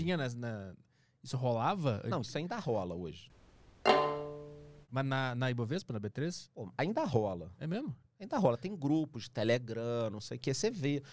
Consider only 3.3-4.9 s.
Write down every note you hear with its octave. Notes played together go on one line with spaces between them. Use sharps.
D3 D#3 F5